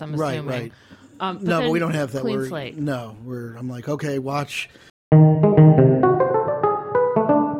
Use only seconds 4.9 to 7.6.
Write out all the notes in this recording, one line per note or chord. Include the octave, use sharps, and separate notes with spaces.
D#3
G#3
D#3
C3
F#4
C5
A4
D5
G#4
B4
A3
D4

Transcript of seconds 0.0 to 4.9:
I'm assuming. right. Um, no, but we don't have that. Clean we're, slate. No, we're, I'm like, okay, watch